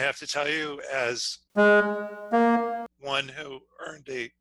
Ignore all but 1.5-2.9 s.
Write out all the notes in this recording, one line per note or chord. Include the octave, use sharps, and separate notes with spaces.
G#3
A#3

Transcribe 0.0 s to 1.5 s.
have to tell you, as